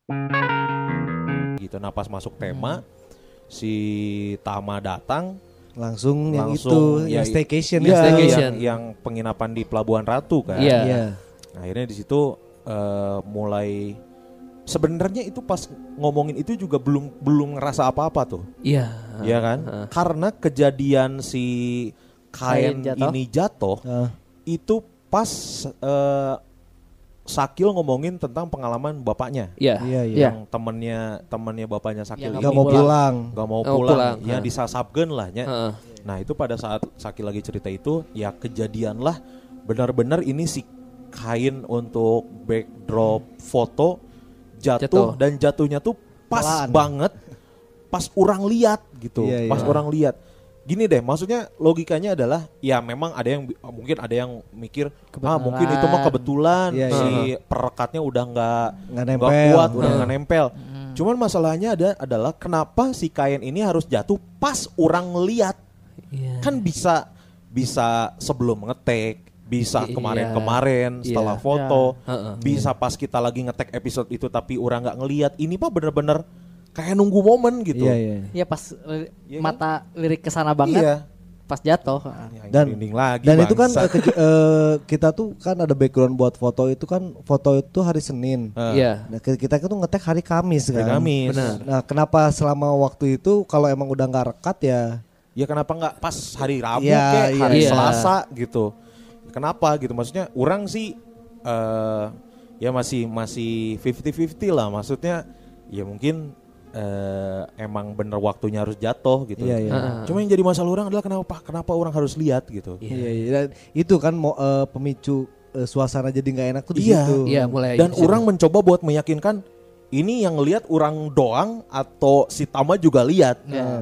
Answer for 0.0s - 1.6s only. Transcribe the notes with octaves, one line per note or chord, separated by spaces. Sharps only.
C#3
C#3 C#5
B4
C#3 A#4
C#3
E2
E2
C#3